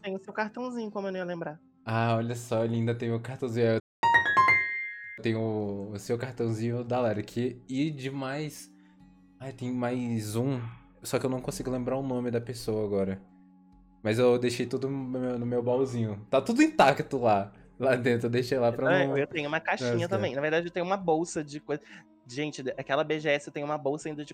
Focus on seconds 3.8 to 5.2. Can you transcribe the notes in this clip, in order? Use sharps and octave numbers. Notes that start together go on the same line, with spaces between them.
A#5
A#6
G#6
C6
C7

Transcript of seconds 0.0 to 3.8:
tenho seu cartãozinho, como eu não ia lembrar. Ah, olha só, ele ainda tem meu cartãozinho. Eu